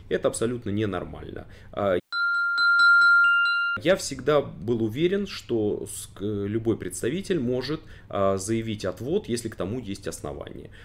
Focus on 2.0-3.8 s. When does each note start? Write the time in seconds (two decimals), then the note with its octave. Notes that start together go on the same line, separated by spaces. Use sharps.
2.12 F6
2.35 F6
2.58 F6
2.79 F6
3.01 F6
3.24 F7
3.45 F6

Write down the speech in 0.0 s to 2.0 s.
Это абсолютно ненормально. Э,